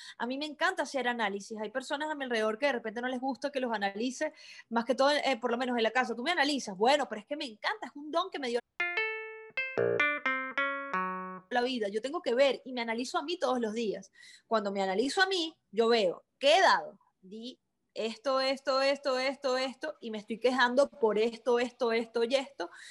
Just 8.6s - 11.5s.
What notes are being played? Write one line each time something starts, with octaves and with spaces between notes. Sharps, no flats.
F4
A4
C5
A#1
D4
C4
C#4
F#3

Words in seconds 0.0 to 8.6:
A mí me encanta hacer análisis. Hay personas a mi alrededor que de repente no les gusta que los analice, más que todo, eh, por lo menos en la casa. Tú me analizas, bueno, pero es que me encanta, es un don que me dio